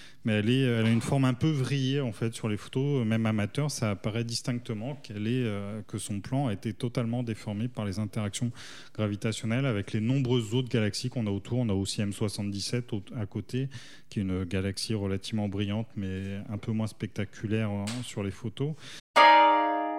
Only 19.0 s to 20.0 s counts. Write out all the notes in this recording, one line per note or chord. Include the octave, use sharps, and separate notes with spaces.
D#4 G#4 D5 F5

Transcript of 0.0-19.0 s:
mais elle, est, elle a une forme un peu vrillée en fait sur les photos, même amateur, ça apparaît distinctement qu'elle est, euh, que son plan a été totalement déformé par les interactions gravitationnelles avec les nombreuses autres galaxies qu'on a autour. On a aussi M77 à côté, qui est une galaxie relativement brillante, mais un peu moins spectaculaire hein, sur les photos.